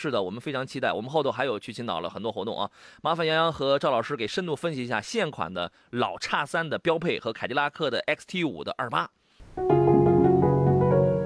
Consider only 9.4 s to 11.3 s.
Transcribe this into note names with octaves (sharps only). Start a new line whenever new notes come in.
F#4
F#1 F4 G#4
F4 G#4
F#2
F4 G#4
C#3
F#4
F#1 G#4 B4
F#2 F#4
B4
D#3 A#4 C#5